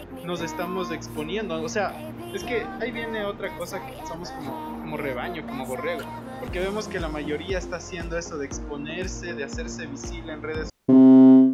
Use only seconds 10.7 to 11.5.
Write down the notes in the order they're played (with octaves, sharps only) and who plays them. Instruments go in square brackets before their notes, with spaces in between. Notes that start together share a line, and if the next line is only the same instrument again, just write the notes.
[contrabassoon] C3